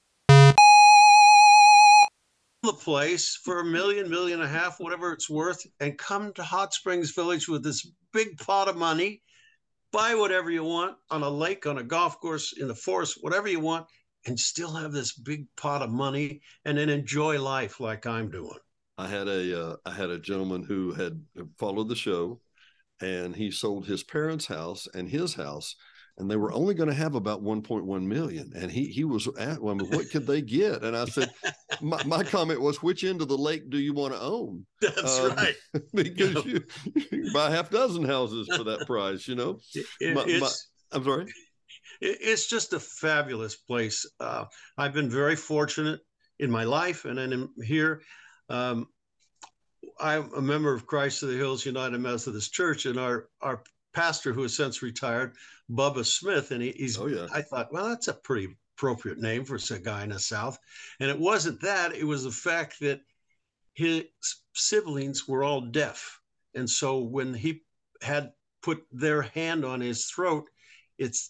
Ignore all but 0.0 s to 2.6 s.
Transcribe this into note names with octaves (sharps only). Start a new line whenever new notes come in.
C#3
G#5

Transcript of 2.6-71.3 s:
the place for a million, million and a half, whatever it's worth, and come to Hot Springs Village with this big pot of money. Buy whatever you want on a lake, on a golf course, in the forest, whatever you want, and still have this big pot of money and then enjoy life like I'm doing. I had a uh, I had a gentleman who had followed the show and he sold his parents' house and his house and they were only going to have about 1.1 million and he he was at well, I mean, what could they get and i said my, my, comment was, which end of the lake do you want to own? That's uh, right. because you, you, buy half dozen houses for that price, you know. It, my, my, I'm sorry. It, it's just a fabulous place. Uh, I've been very fortunate in my life, and then here. Um, I'm a member of Christ of the Hills United Methodist Church, and our our pastor, who has since retired, Bubba Smith, and he, he's. Oh, yeah. I thought, well, that's a pretty appropriate name for a guy in the South, and it wasn't that. It was the fact that his siblings were all deaf, and so when he had put their hand on his throat, it